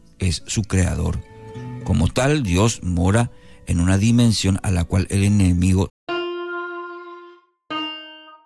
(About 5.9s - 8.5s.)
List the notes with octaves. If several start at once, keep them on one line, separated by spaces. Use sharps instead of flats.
F4
D#4